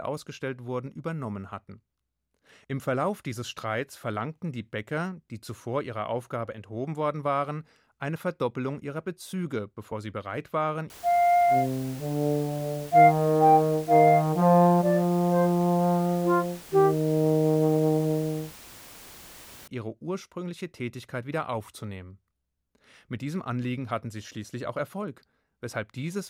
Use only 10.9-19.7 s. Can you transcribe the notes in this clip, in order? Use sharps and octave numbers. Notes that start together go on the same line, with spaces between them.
F5
C3
D3
D#3 F5
G5
D#3 F5
F3
F3 D5
C5
F4
D#3 G4